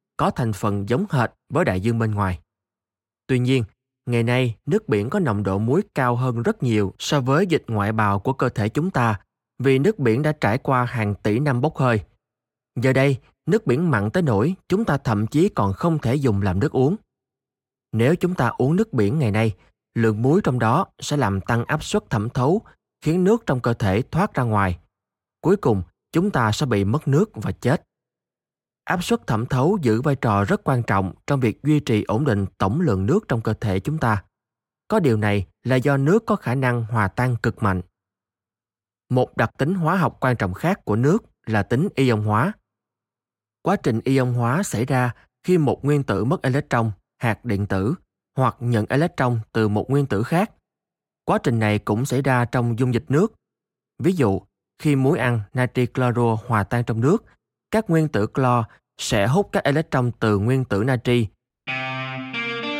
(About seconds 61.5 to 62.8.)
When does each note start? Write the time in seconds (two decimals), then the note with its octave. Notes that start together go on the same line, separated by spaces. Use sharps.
61.68 C3
62.34 A#3
62.63 D4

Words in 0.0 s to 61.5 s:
có thành phần giống hệt với đại dương bên ngoài. Tuy nhiên, ngày nay nước biển có nồng độ muối cao hơn rất nhiều so với dịch ngoại bào của cơ thể chúng ta vì nước biển đã trải qua hàng tỷ năm bốc hơi. Giờ đây, nước biển mặn tới nỗi chúng ta thậm chí còn không thể dùng làm nước uống. Nếu chúng ta uống nước biển ngày nay, lượng muối trong đó sẽ làm tăng áp suất thẩm thấu, khiến nước trong cơ thể thoát ra ngoài. Cuối cùng, chúng ta sẽ bị mất nước và chết. Áp suất thẩm thấu giữ vai trò rất quan trọng trong việc duy trì ổn định tổng lượng nước trong cơ thể chúng ta. Có điều này là do nước có khả năng hòa tan cực mạnh. Một đặc tính hóa học quan trọng khác của nước là tính ion hóa. Quá trình ion hóa xảy ra khi một nguyên tử mất electron hạt điện tử hoặc nhận electron từ một nguyên tử khác. Quá trình này cũng xảy ra trong dung dịch nước. Ví dụ, khi muối ăn natri cloro hòa tan trong nước, các nguyên tử clo sẽ hút các electron từ nguyên tử natri